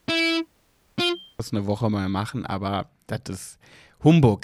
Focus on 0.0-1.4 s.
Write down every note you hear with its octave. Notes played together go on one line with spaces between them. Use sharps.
E4
F4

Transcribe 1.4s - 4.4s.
das eine Woche mal machen. Aber das ist Humbug